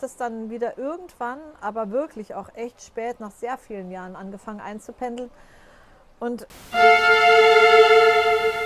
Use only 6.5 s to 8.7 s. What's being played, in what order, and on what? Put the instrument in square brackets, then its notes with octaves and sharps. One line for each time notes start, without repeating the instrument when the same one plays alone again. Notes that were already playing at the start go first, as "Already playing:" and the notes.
[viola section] A4 F5